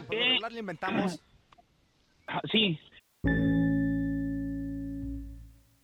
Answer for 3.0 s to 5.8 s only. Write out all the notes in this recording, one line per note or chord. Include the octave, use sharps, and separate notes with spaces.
A1 C#4 A6